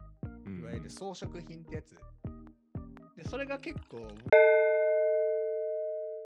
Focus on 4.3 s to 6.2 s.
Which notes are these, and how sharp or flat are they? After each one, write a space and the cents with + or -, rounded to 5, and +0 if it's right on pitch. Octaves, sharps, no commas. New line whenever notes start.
A4 +15 D#5 +0